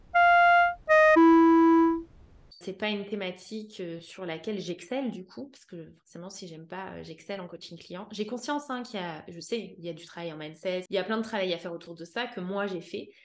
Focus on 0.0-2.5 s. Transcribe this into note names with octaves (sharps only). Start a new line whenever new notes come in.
F5
D#5
E4